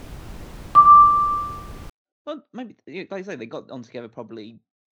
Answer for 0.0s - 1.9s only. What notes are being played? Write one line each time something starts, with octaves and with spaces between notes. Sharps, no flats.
D6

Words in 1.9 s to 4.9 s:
Well, maybe yeah, like I say, they got on together probably